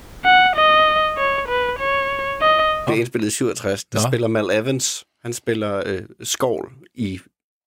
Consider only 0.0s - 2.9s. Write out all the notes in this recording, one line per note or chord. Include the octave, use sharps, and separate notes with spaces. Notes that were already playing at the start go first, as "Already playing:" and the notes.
F#5
D#5
C#5
B4
C#5
D#5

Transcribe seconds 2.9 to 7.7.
blev indspillet i 67. Der Nå. spiller Mal Evans. Han spiller uh, Skovl i